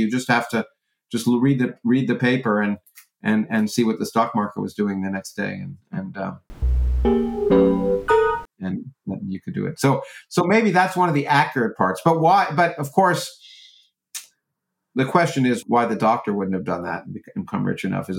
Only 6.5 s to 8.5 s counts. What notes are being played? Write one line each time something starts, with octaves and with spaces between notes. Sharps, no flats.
B1
A#3 G4 G#4
F#3 A3 C#4 G4 B4
A4 A#4 A#5 D#6 F#6